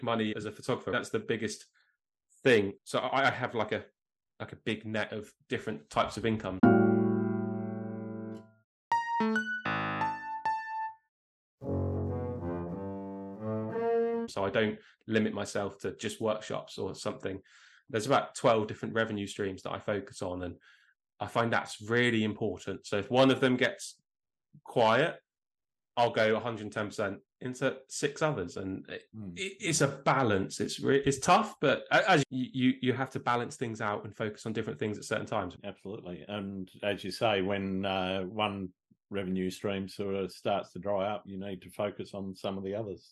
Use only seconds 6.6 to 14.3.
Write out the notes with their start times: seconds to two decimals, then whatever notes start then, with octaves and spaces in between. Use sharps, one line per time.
6.63 A2 G3 F#4 F5 F6
8.92 A#5
9.20 A3
9.36 F#6
9.65 G#1
10.01 A5
10.45 A5
11.61 F#1
12.06 B2
12.39 F2
12.71 G2
13.38 A2
13.71 A#3